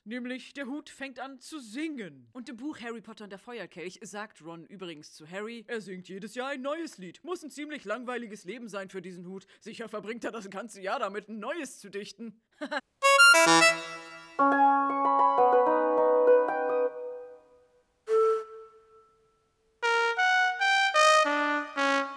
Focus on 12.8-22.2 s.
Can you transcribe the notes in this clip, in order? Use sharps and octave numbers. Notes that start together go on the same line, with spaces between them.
C#5
F6
E4
E3
E5
C#4
G#5
C#6
B5
B5
B3
B4
D#4
D#4
B4
G5
D#6
A4
A#4
F#5
G5
D#5
D4
C#4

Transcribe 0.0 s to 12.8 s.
Nämlich der Hut fängt an zu singen. Und im Buch Harry Potter und der Feuerkelch sagt Ron übrigens zu Harry, er singt jedes Jahr ein neues Lied. Muss ein ziemlich langweiliges Leben sein für diesen Hut. Sicher verbringt er das ganze Jahr damit, ein neues zu dichten.